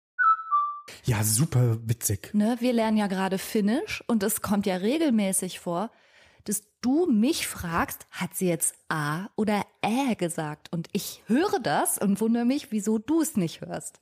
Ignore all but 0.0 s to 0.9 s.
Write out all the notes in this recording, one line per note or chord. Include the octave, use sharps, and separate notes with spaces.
F#6
E6
D6